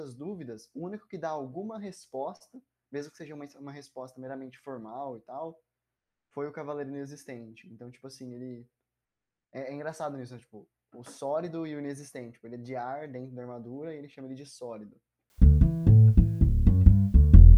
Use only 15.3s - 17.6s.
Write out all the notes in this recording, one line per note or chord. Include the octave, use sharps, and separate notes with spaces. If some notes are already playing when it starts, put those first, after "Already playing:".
D2
E3
A2
E3
D1
F#2
G2
D2
E1